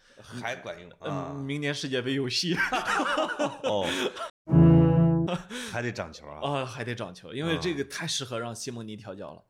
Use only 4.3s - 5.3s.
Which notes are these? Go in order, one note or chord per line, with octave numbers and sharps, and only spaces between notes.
E2 C#3 E3